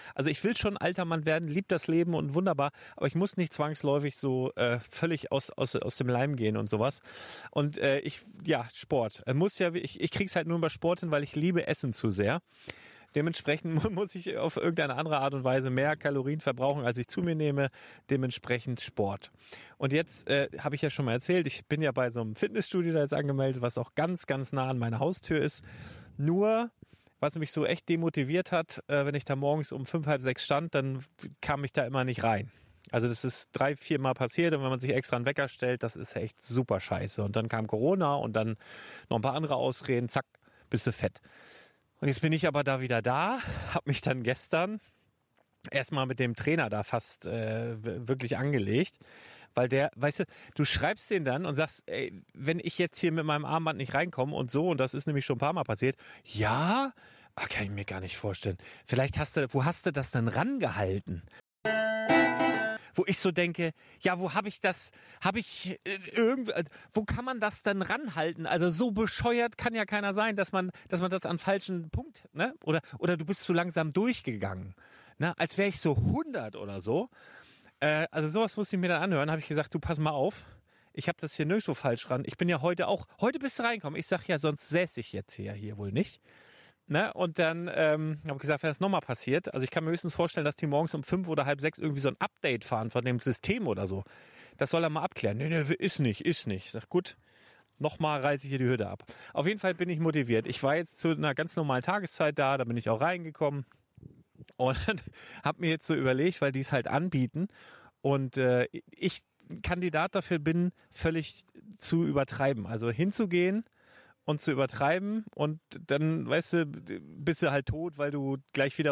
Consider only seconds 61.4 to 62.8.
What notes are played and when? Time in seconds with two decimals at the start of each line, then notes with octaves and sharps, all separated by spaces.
61.65 A3
62.09 B2 C4 E4
62.39 C4 E4
62.54 A3